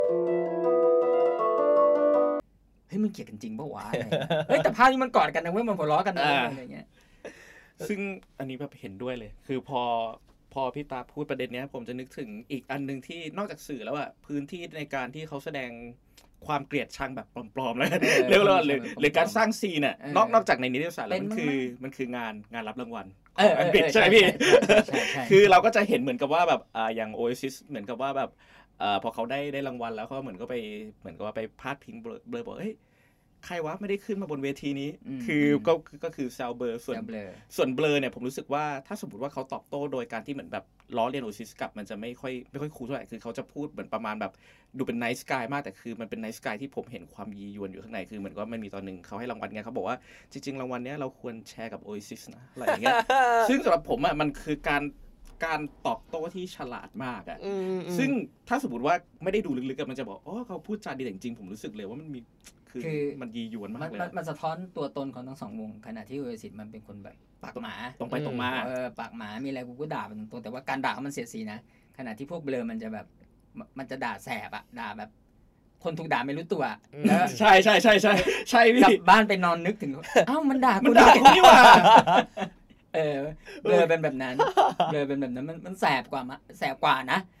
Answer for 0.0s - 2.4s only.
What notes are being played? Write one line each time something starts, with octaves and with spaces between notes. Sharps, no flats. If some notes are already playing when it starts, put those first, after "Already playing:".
Already playing: A3 B4 D5
F3
F3 E5
E4
B3
B3
B3 E5
F5
B3
E5
A3
D4
A3
D4
B3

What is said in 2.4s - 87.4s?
เฮ้ยมันเกลียดกันจริงปะวะอะไรเงี้ยเฮ้ยแต่ภาพนี้มันกอดกันนะเว้ยมันหัวเราะกันนะเว้ยอะไรเงี้ยซึ่งอันนี้แบบเห็นด้วยเลย คือพอพอพี่ตาพูดประเด็นเนี้ย ผมจะนึกถึงอีกอันหนึ่งที่นอกจากสื่อแล้วอะพื้นที่ในการที่เขาแสดงความเกลียดชังแบบปลอมๆเลยเรียกว่าหรือหรือการสร้างซีนอะนอกนอกจากในนิตยสารแล้วมันคือมันคืองานงานรับรางวัลเออเอออังกฤษเออใช่ไหมพี่ใช่ใช่ใช่คือเราก็จะเห็นเหมือนกับว่าแบบอ่าอย่างโอเอซิสเหมือนกับว่าแบบอ่าพอเขาได้ได้รางวัลแล้วเขาเหมือนก็ไปเหมือนกับว่าไปพาดพิงเบลอเบลอบอกเฮ้ยใครวะไม่ได้ขึ้นมาบนเวทีนี้อืมคือก็ก็คือแซลเบอร์ส่วนจะเบลอส่วนเบลอเนี่ยผมรู้สึกว่าถ้าสมมติว่าเขาตอบโต้โดยการที่เหมือนแบบ ล้อเลียนโอซิสกลับมันจะไม่ค่อยไม่ค่อย cool เท่าไหร่คือเขาจะพูดเหมือนประมาณแบบ ดูเป็น nice guy มากแต่คือมันเป็น nice guy ที่ผมเห็นความยียวนอยู่ข้างในคือเหมือนก็มันมีตอนหนึ่งเขาให้รางวัลไงเขาบอกว่า จริงๆรางวัลเนี้ยเราควรแชร์กับโอซิสนะอะไรอย่างเงี้ยซึ่งสำหรับผมอะมันคือการการตอบโต้ที่ฉลาดมากอะอืมอืมซึ่งถ้าสมมติว่าไม่ได้ดูลึกๆอะมันจะบอกอ๋อเขาพูดจาดีแต่จริงๆผมรู้สึกเลยว่ามันมีคือคือมันยียวนมากมันเลยมันอะมันสะท้อนตัวตนของทั้งสองวงขณะที่โอเอซิสมันเป็นคนแบบปากหมาตรงไปตรงมาเออปากหมามีอะไรกูก็ด่ามันตรงๆแต่ว่าการด่าเขามันเสียดสีนะขณะที่พวกเบลอมันจะแบบมมันจะด่าแสบอะด่าแบบคนถูกด่าไม่รู้ตัวแล้วใช่ใช่ใช่ใช่ใช่พี่กลับบ้านไปนอนนึกถึงเอ้ามันด่ากูมันด่ากูนี่หว่าเออเบลอเป็นแบบนั้นเบลอเป็นแบบนั้นมันมันแสบกว่ามะแสบกว่านะ